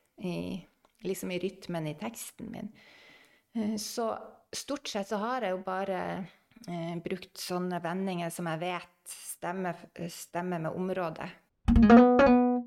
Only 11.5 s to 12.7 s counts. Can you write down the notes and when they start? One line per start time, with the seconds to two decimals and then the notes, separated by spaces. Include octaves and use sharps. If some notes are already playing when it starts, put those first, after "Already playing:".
11.68 B3
11.76 A#3
11.82 G#3
11.89 A#3
11.97 B3
12.19 C#4
12.26 B3